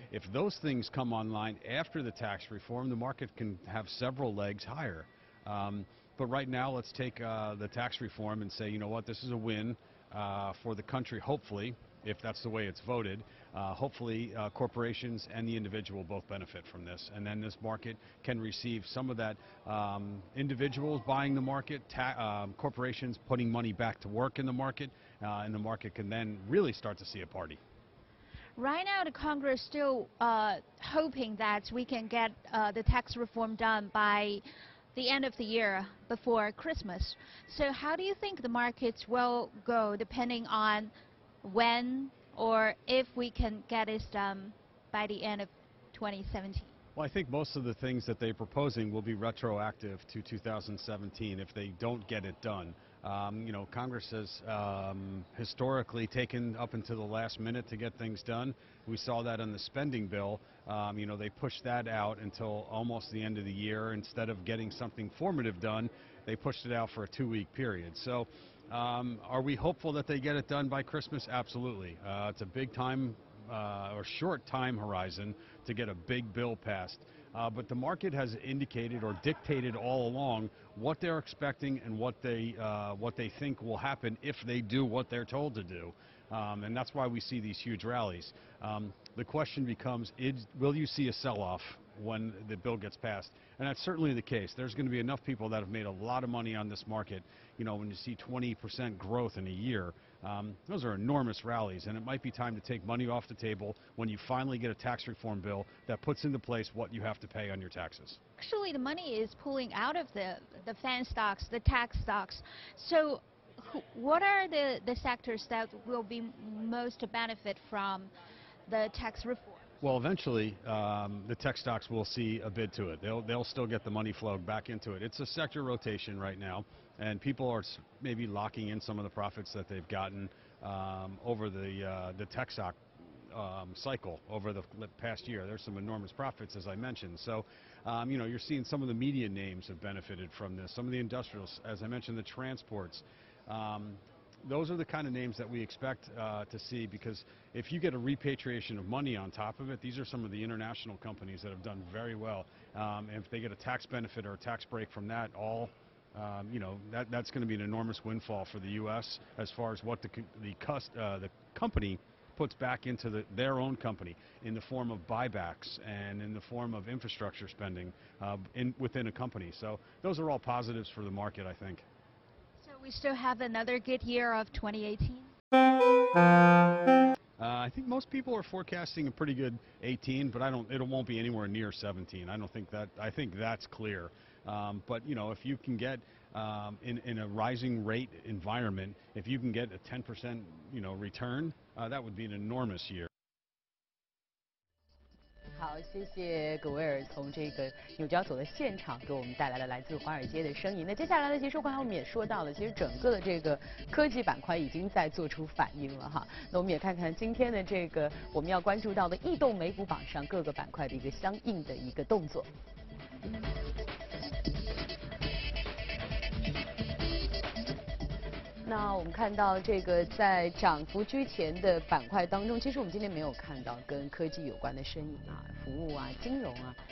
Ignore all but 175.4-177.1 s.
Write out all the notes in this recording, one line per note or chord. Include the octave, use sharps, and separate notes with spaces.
C4
B4
F3
C4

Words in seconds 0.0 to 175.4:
if those things come online after the tax reform, the market can have several legs higher. Um, but right now, let's take uh, the tax reform and say, you know what, this is a win uh, for the country, hopefully if that's the way it's voted. Uh, hopefully, uh, corporations and the individual both benefit from this. And then this market can receive some of that um, individuals buying the market, um, corporations putting money back to work in the market, uh, and the market can then really start to see a party. Right now, the Congress still uh, hoping that we can get uh, the tax reform done by the end of the year before Christmas. So how do you think the markets will go depending on when or if we can get this done by the end of 2017? Well, I think most of the things that they're proposing will be retroactive to 2017 if they don't get it done. Um, you know, Congress has um, historically taken up until the last minute to get things done. We saw that on the spending bill. Um, you know, they pushed that out until almost the end of the year. Instead of getting something formative done, they pushed it out for a two-week period. So Um, are we hopeful that they get it done by Christmas? Absolutely. Uh, it's a big time uh, or short time horizon to get a big bill passed. Uh, but the market has indicated or dictated all along what they're expecting and what they uh, what they think will happen if they do what they're told to do. Um, and that's why we see these huge rallies. Um, the question becomes, is, will you see a sell-off when the bill gets passed? And that's certainly the case. There's going to be enough people that have made a lot of money on this market. You know, when you see 20% growth in a year, um, those are enormous rallies, and it might be time to take money off the table when you finally get a tax reform bill that puts into place what you have to pay on your taxes. Actually, the money is pulling out of the, the fan stocks, the tax stocks. So what are the, the sectors that will be most benefit from the tax reform? Well, eventually, um, the tech stocks will see a bid to it. They'll, they'll still get the money flow back into it. It's a sector rotation right now, and people are maybe locking in some of the profits that they've gotten um, over the, uh, the tech stock um, cycle over the past year. There's some enormous profits, as I mentioned. So, um, you know, you're seeing some of the media names have benefited from this. Some of the industrials, as I mentioned, the transports. Um, those are the kind of names that we expect uh, to see because if you get a repatriation of money on top of it, these are some of the international companies that have done very well. Um, and if they get a tax benefit or a tax break from that, all um, you know that that's going to be an enormous windfall for the U.S. as far as what the the, uh, the company puts back into the, their own company in the form of buybacks and in the form of infrastructure spending uh, in, within a company. So those are all positives for the market, I think we still have another good year of 2018?